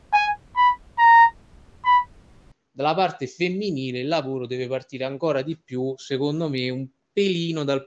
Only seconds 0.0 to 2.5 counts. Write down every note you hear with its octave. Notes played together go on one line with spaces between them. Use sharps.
G#5
B5
A#5
B5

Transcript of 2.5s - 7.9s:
dalla parte femminile il lavoro deve partire ancora di più, secondo me, un pelino dal